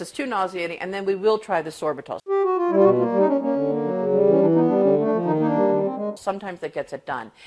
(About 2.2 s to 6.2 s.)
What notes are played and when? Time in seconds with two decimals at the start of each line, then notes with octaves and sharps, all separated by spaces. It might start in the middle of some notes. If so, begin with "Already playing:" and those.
2.29 G4
2.43 F#4
2.57 F4
2.70 G3 E4
2.78 F4
2.84 B2 F#4
2.98 A#3 F4
3.12 G3
3.19 D#4
3.27 C#4 D4
3.41 A#3 C#4
3.55 D3
3.70 A#3
3.83 F#3
3.98 C#3
4.12 G3
4.26 E3 C#4
4.40 E3 D4
4.55 B3 D#4
4.68 G3 D4
4.83 D3 C#4
4.98 A3
5.04 D4
5.12 F3
5.25 D#3 D#4
5.40 A#3 D#4
5.47 D4
5.55 G3
5.68 D#3
5.82 C4
5.96 G#3